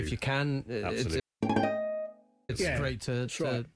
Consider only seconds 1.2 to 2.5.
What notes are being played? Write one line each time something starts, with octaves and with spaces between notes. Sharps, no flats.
G5
G#5
G5
D#5